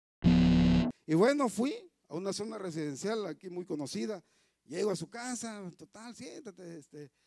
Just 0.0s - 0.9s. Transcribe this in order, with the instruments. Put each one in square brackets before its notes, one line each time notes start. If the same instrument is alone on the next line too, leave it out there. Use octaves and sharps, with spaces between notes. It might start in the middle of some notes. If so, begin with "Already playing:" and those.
[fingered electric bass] D1 F3 B3